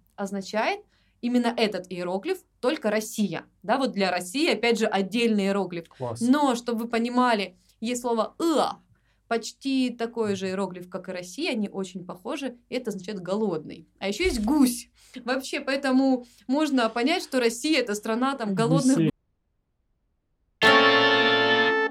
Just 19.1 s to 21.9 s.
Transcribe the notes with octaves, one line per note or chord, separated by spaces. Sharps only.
A3 C4 C#4 F4 A4 A#4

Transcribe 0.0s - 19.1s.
означает именно этот иероглиф, только Россия. Да, вот для России, опять же, отдельный иероглиф. Класс. Но, чтобы вы понимали, есть слово «ла», почти такой же иероглиф, как и Россия, они очень похожи, и это означает «голодный». А еще есть «гусь». Вообще, поэтому можно понять, что Россия– это страна там голодных гусей.